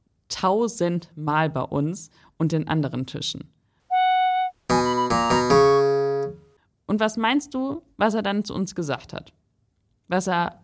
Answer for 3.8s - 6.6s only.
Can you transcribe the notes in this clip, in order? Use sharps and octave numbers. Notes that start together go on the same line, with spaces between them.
F#5
B2 G#5
B5
B5
A#2 A#5
B2
C#3 C#6